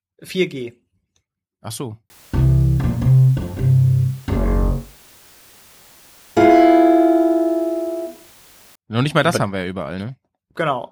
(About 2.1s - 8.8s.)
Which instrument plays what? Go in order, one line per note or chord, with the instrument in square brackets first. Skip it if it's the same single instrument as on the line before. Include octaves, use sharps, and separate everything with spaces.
[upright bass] C2 E3
F2 A#2
C3
F2
G2 C3
F#1 D#2
[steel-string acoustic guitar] B3 E4 F4 G#4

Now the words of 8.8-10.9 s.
Noch nicht mal das Aber- haben wir ja überall, ne? Genau.